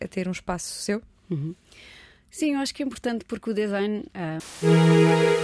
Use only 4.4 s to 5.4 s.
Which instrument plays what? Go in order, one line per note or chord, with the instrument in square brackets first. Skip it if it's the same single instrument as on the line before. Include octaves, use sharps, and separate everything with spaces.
[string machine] E3 G#4 A#4